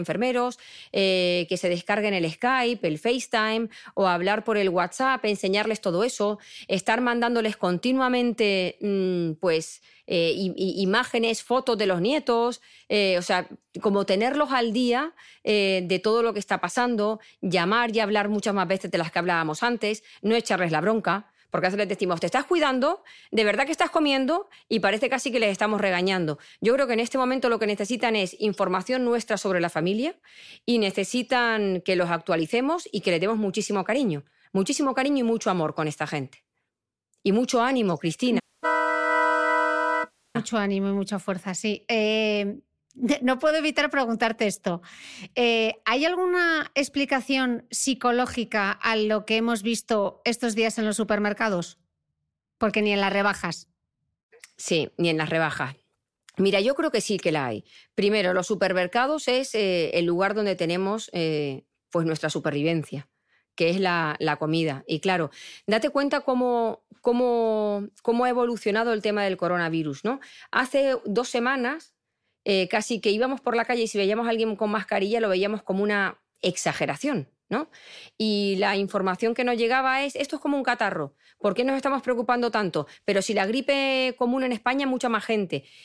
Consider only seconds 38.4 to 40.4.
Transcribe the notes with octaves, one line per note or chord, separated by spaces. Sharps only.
D#4 B4 E5 B5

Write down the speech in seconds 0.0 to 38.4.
enfermeros, eh, que se descarguen el Skype, el FaceTime, o hablar por el WhatsApp, enseñarles todo eso, estar mandándoles continuamente, mm, pues, eh, imágenes, fotos de los nietos, o sea, como tenerlos al día de todo lo que está pasando, llamar y hablar muchas más veces de las que hablábamos antes, no echarles la bronca. Porque a veces les te estás cuidando, de verdad que estás comiendo y parece casi que les estamos regañando. Yo creo que en este momento lo que necesitan es información nuestra sobre la familia y necesitan que los actualicemos y que le demos muchísimo cariño. Muchísimo cariño y mucho amor con esta gente. Y mucho ánimo, Cristina.